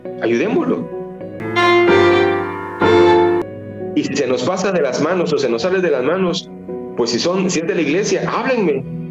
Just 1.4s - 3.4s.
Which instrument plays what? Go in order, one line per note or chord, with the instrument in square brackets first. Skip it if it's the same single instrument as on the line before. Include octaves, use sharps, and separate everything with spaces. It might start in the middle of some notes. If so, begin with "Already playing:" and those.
Already playing: [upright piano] A2 F3
[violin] F4
[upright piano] G2 F3 C4 F4 A#4 [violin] G4
[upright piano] G2 F3 C4 F4 A#4 [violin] A4